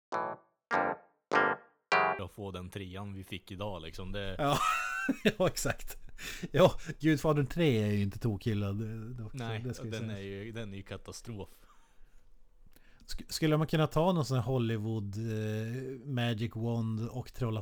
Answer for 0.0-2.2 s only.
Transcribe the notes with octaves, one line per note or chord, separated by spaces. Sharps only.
B1 A2 E3
G1 F2 D3 G3 A#3
G1 F2 D3 G3 A#3
F#2 C#3 E3 G#3 G4